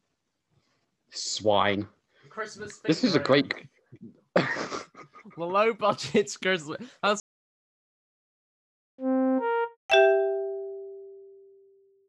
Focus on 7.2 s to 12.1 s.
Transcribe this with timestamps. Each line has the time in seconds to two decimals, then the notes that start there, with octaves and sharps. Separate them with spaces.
9.01 C4
9.40 A#4
9.90 G4 E5 G5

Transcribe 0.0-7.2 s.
Swine. Christmas. This is a great. The low budget's Christmas. That's